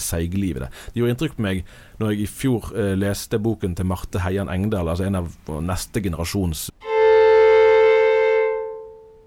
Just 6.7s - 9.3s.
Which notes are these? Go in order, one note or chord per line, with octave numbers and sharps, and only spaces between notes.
A4 C5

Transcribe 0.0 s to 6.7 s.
seiglivede. Det gjorde inntrykk på meg når jeg i fjor eh, leste boken til Marte Heian Engdahl, altså en av neste generasjons